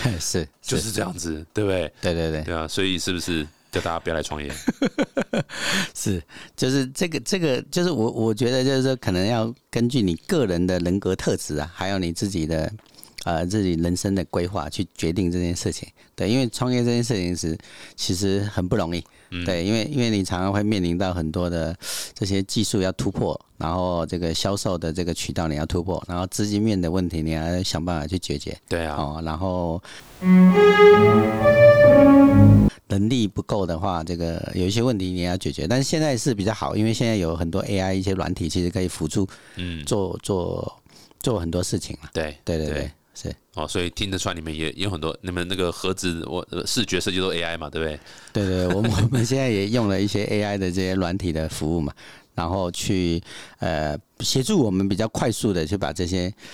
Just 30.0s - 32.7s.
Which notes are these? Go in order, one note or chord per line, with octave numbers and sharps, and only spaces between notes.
F#3
G#4
A2
D5
C#4
G#1